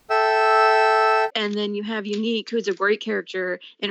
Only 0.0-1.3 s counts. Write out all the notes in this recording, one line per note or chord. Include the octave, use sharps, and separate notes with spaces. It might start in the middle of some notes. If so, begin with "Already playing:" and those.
A4 E5 G5 E6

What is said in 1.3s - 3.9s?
And then you have Unique, who's a great character in